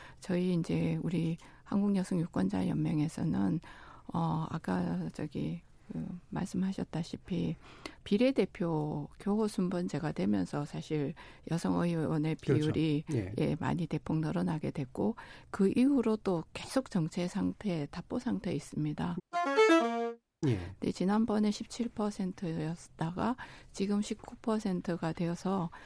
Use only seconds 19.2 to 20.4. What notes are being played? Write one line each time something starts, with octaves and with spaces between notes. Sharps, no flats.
F4
C#4
A4
E4
A#3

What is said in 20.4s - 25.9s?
예. 근데 지난번에 17%였다가 지금 19%가 되어서